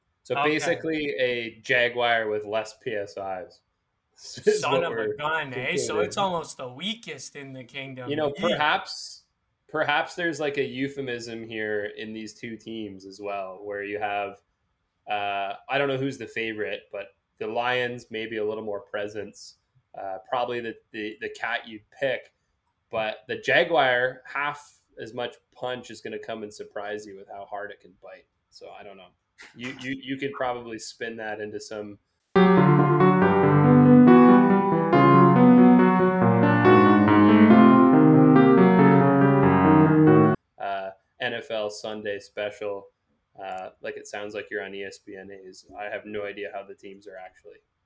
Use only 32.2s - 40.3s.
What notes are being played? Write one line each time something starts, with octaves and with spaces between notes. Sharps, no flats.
F#3 G4
D3 F4
D3 F4
F#3 F#4
G2 G4
D3
B3
B3
E3 F#4
G3
G3
E3
C#3 F4
F#3
B3
F#3
F#3 F#4
F#3
A#2
D4
G#2 F#4
G#2
G#2
A3
C3 F4
C3
D#3
C3
A#3 G4
F#3
C#3 A4
C#3
G3 G4
F#2
D#3
D#3
A2 F#4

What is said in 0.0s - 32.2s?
So Okay. basically, a jaguar with less psi's. Son of a gun, eh? So it's almost the weakest in the kingdom. you know perhaps perhaps there's like a euphemism here in these two teams as well where you have uh, i don't know who's the favorite but the lions maybe a little more presence uh, probably the, the the cat you'd pick but the jaguar half as much punch is going to come and surprise you with how hard it can bite so i don't know you you, you could probably spin that into some